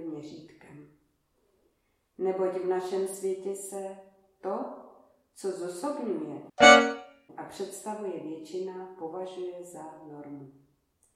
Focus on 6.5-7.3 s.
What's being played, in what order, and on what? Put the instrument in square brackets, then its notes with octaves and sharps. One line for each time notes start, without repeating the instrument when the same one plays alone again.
[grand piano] A#3 C#4 [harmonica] D5 F#5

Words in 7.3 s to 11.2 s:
a představuje většina, považuje za normu.